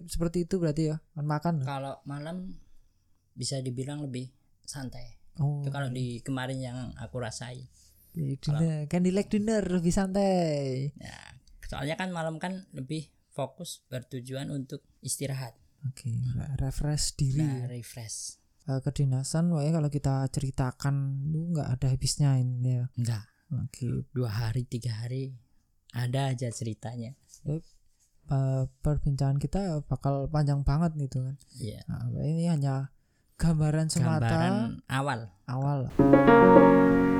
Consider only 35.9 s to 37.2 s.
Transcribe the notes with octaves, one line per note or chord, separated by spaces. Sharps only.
C#3
C#4
A#3
F#3
C#4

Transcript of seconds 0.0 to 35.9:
seperti itu berarti ya, kan makan. kalau malam bisa dibilang lebih santai. Oh, Itu kalau di kemarin yang aku rasain. Di dinner, candlelight dinner lebih santai. Ya, soalnya kan malam kan lebih fokus bertujuan untuk istirahat. Oke, re- refresh diri. Nah, refresh. Eh, kedinasan, wah kalau kita ceritakan lu nggak ada habisnya ini ya. Enggak, Oke, dua hari tiga hari ada aja ceritanya. eh, perbincangan kita bakal panjang banget gitu kan. Iya. Nah, ini hanya gambaran semata Gambaran awal. awal